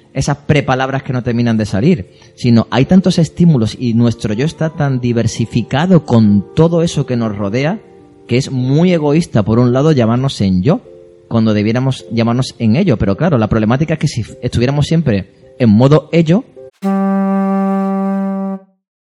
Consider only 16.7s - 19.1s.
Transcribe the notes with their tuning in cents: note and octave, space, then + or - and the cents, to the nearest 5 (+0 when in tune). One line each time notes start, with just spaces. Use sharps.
G3 -15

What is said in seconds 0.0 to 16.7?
esas prepalabras que no terminan de salir, sino hay tantos estímulos y nuestro yo está tan diversificado con todo eso que nos rodea que es muy egoísta, por un lado, llamarnos en yo, cuando debiéramos llamarnos en ello. Pero claro, la problemática es que si estuviéramos siempre en modo ello,